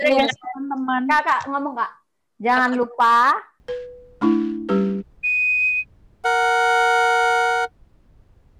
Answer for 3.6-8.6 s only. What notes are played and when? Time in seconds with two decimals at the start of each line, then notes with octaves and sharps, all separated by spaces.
3.68 B4
4.21 A3 D4 E4
4.69 G3 C#4 G4 B4
5.23 D#7
6.24 A#4 F#5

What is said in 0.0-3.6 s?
Dadah. terus teman-teman. Kakak ngomong kak. Jangan lupa